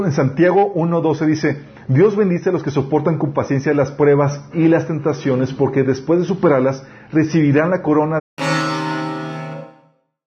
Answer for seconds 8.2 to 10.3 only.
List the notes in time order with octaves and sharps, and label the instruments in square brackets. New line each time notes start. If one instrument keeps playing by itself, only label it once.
[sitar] D#2 C3 C#4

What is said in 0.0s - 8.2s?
en Santiago 1.12 dice, Dios bendice a los que soportan con paciencia las pruebas y las tentaciones, porque después de superarlas recibirán la corona